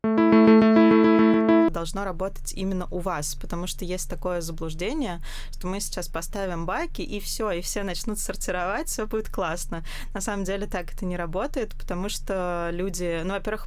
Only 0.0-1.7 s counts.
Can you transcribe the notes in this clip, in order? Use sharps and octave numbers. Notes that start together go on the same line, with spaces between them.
A3
E4
A3
A3
A3
E4
A3
E4
A3
A3
E4